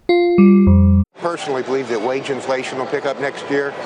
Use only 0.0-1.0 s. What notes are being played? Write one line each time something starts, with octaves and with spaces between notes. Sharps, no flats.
F4
G3
F2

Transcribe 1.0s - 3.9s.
Personally believe that wage inflation will pick up next year.